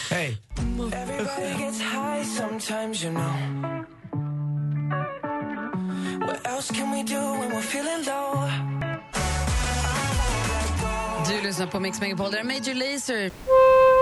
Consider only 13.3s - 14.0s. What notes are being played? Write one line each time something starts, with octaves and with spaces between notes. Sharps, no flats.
C5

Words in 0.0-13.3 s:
Hej. What else can we do when we're feeling low? Lyssnar på Mix Megapol. Det är Major Lazer